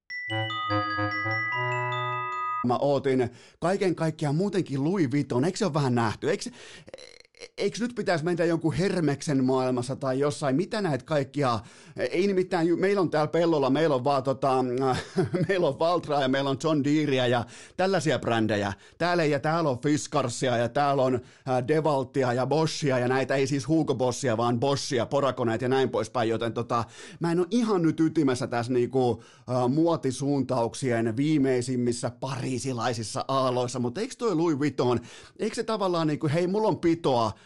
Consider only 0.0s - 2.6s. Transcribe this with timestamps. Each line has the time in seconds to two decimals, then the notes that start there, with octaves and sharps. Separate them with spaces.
0.10 B6
0.30 A2 F#7
0.50 D#6
0.70 G#2 G#6
0.90 G#6
0.97 G#2
1.11 B6
1.25 A2
1.31 B6
1.52 B2 B5
1.72 E7
1.92 D#6
2.12 E7
2.32 D#6